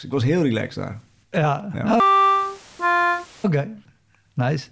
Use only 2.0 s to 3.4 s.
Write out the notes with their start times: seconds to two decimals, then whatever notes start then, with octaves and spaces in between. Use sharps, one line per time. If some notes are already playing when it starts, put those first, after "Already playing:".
Already playing: G4
2.82 F4